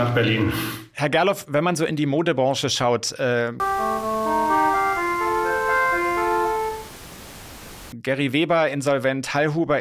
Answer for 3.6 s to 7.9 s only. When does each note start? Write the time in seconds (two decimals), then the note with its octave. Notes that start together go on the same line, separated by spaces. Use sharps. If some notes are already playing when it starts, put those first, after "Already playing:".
Already playing: G4
3.78 A3
4.01 A3
4.25 D#4
4.49 G4
4.73 F5
4.96 F4
5.20 A4
5.44 C5
5.68 F5
5.92 F4
6.17 A4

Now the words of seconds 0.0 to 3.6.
nach Berlin. Herr Gerloff, wenn man so in die Modebranche schaut, äh,